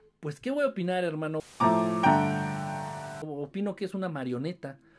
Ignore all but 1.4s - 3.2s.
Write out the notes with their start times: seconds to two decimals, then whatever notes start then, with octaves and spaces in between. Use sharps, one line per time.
1.60 A2 F3 A3 A#5 D6
2.03 G2 D3 A3 G5 A#5